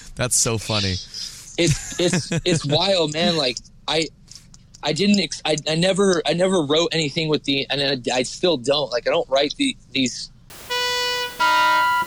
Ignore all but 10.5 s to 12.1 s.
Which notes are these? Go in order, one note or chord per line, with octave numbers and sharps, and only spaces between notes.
B4
D#4 B5 F6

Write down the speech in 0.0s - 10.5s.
That's so funny. it's it's it's wild, man. Like I I didn't ex- I, I never I never wrote anything with the and I, I still don't like I don't write the these